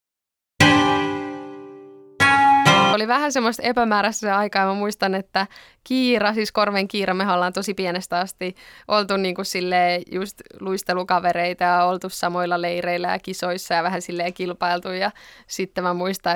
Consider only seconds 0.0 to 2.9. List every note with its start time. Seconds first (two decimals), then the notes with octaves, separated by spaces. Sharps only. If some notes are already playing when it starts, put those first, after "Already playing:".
0.60 D4 G4 C5 G#5 B5
2.20 C#4 C#5 G#5
2.65 F3 G3 F4 C5